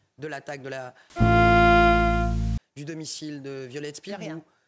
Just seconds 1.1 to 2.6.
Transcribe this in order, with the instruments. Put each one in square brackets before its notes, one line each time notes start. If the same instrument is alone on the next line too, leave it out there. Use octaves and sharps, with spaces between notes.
[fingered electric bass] A1 A2 [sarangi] F4